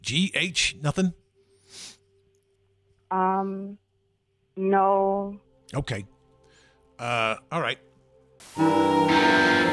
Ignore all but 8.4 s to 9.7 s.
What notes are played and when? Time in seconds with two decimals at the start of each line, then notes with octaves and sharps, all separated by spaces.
8.58 G2 E3 A#4
9.08 E2 F3 E4